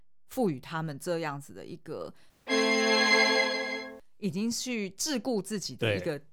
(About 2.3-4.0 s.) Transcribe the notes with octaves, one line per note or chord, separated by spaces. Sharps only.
A3 C4 G#6 C7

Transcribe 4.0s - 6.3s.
已经去桎梏自己的一个。